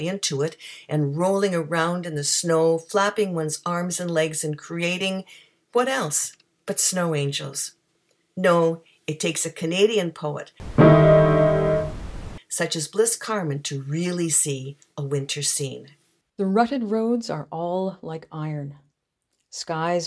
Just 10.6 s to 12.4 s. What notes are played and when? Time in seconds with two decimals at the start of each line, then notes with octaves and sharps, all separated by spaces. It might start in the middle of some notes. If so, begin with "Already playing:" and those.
10.78 D3 D#3 G3 D#4 E4